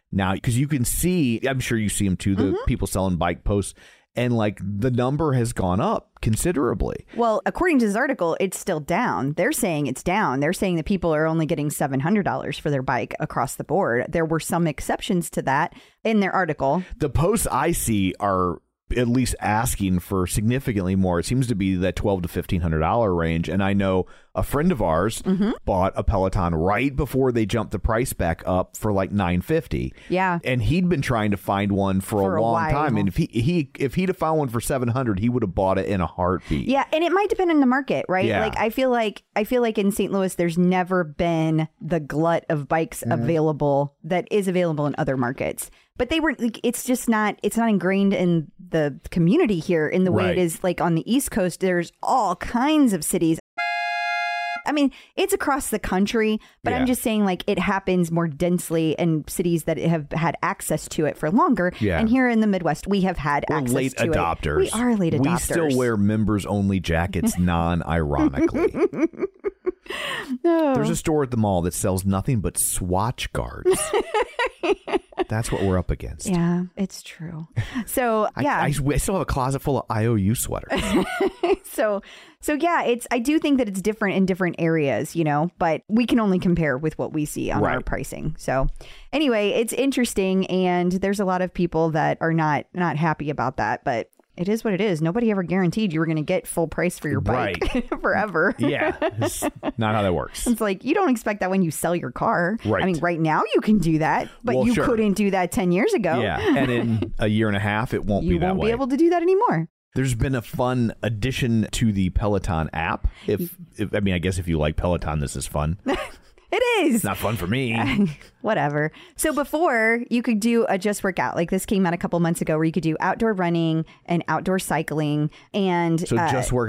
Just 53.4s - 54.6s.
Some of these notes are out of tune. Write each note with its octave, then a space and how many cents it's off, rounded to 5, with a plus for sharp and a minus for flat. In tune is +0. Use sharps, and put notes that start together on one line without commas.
F5 +0 G#5 -5